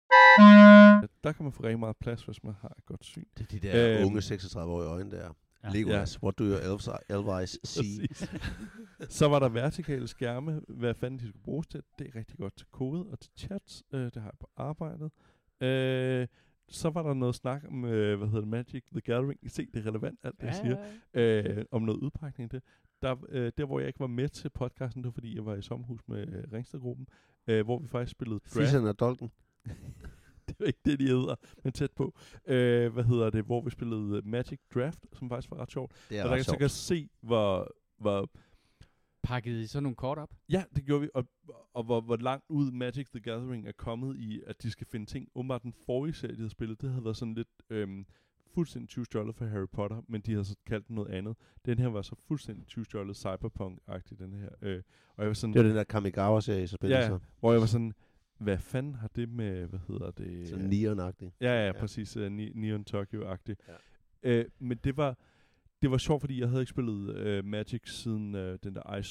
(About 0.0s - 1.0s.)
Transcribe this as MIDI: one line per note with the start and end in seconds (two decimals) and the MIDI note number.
0.12 0.33 72
0.12 0.33 80
0.12 0.33 81
0.12 0.33 83
0.38 0.95 56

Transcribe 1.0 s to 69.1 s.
Øh, der kan man få rigtig meget plads, hvis man har et godt syn. Det er de der Øhm. unge 36-årige øjne der. Ja. Legolas, what do your elves, elves see? Så var der vertikale skærme. Hvad fanden de skulle bruges til? Det er rigtig godt til kode og til chats. Øh, det har jeg på arbejdet. Øh, så var der noget snak om, øh, hvad hedder det, Magic the Gathering. I se, det er relevant, alt det, jeg siger. Øh, om noget udpakning det. Der, øh, der, hvor jeg ikke var med til podcasten, det var fordi, jeg var i sommerhus med øh, Ringstedgruppen, øh, hvor vi faktisk spillede draft. Fisseren og Dolken. det var ikke det, de hedder, men tæt på. Øh, hvad hedder det, hvor vi spillede Magic Draft, som faktisk var ret sjovt. Det er og der kan så sjovt. kan se, hvor, hvor Pakket I sådan nogle kort op? Ja, det gjorde vi, og, og hvor, hvor langt ud Magic the Gathering er kommet i, at de skal finde ting. Umiddelbart den forrige serie, de havde spillet, det havde været sådan lidt øhm, fuldstændig tyvstjålet for Harry Potter, men de havde så kaldt den noget andet. Den her var så fuldstændig tyvstjålet cyberpunk-agtig, den her. Øh, og jeg var sådan, Det var den der Kamigawa-serie, så ja, så. hvor jeg var sådan, hvad fanden har det med, hvad hedder det? Sådan neon-agtig. Ja, ja, Ja. præcis. Uh, Neon Tokyo-agtigt. Ja. Øh, men det var, det var sjovt, fordi jeg havde ikke spillet uh, Magic siden uh, den der Ice